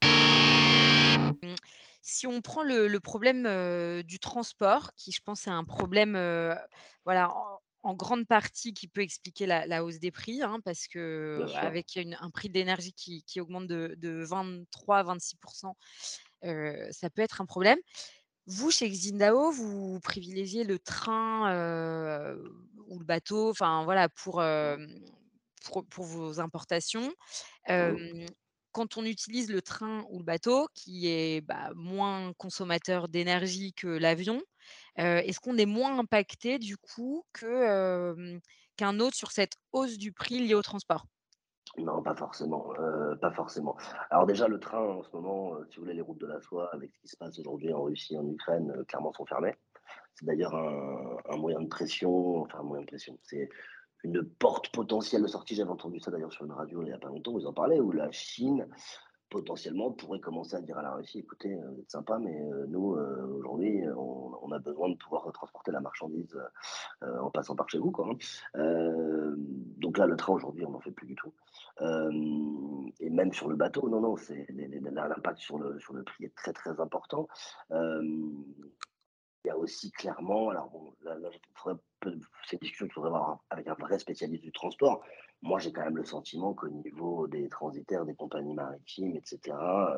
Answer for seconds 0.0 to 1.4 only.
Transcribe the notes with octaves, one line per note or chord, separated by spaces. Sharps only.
D3 A#3 A#4 C#5